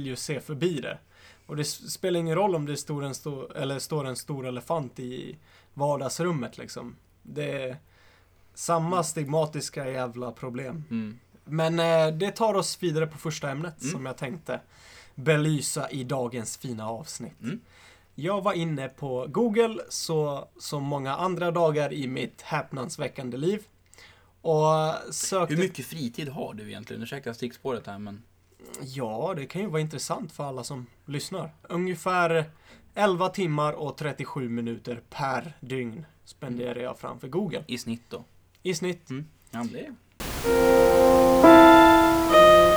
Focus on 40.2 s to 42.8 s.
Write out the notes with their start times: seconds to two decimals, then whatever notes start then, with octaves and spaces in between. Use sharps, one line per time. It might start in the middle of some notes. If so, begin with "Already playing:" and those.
40.45 F3 C4 A#4
41.44 E4 F5 A5
42.30 F3 D#5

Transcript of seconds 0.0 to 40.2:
ju se förbi det. Och det spelar ingen roll om det står en, stor, eller står en stor elefant i vardagsrummet liksom. Det är samma stigmatiska jävla problem. Mm. Men eh, det tar oss vidare på första ämnet Mm. som jag tänkte belysa i dagens fina avsnitt. Mm. Jag var inne på Google så som många andra dagar i mitt häpnadsväckande liv. Och sökte... Hur mycket fritid har du egentligen? Ursäkta stickspåret här men. Ja, det kan ju vara intressant för alla som lyssnar. Ungefär 11 timmar och 37 minuter per dygn spenderar jag framför Google. I snitt då? I snitt. Ja men det är,